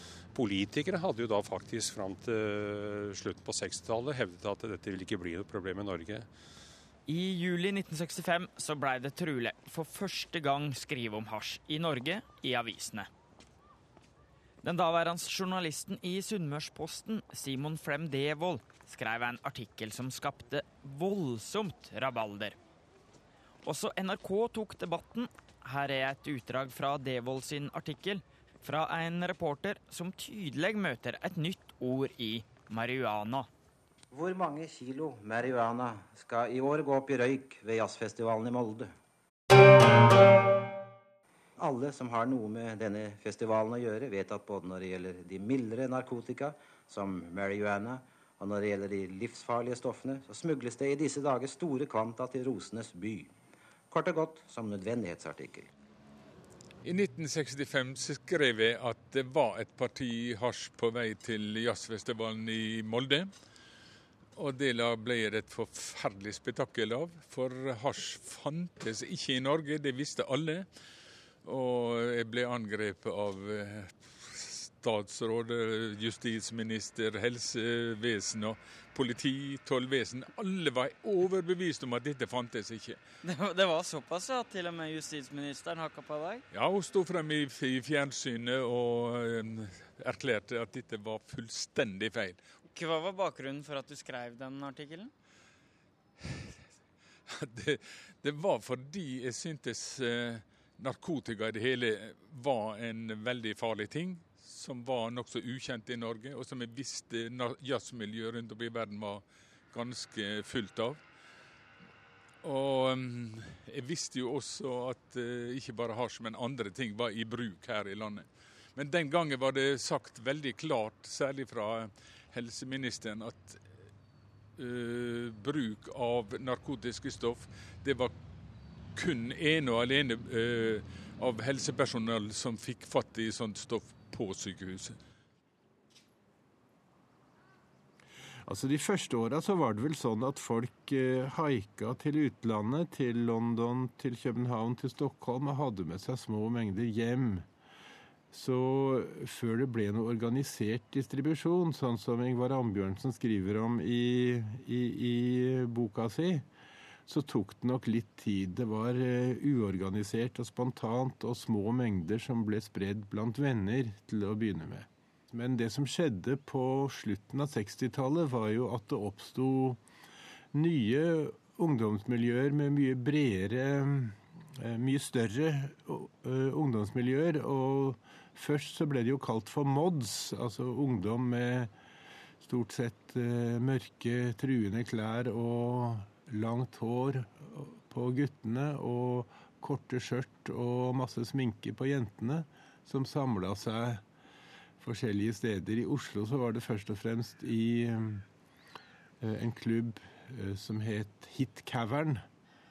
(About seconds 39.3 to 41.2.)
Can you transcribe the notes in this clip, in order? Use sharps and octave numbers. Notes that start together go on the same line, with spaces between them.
C3 G3
A#2 G#3
A#2 G3